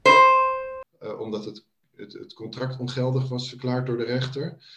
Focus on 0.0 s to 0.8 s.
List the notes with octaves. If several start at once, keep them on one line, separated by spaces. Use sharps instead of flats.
C5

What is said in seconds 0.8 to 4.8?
omdat het, het, het contract ongeldig was verklaard door de rechter.